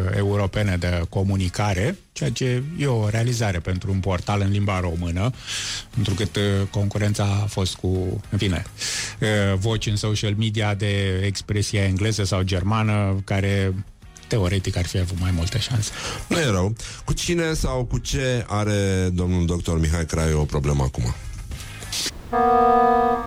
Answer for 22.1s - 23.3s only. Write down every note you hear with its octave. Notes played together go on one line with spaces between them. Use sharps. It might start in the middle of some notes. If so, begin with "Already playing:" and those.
A#3 B3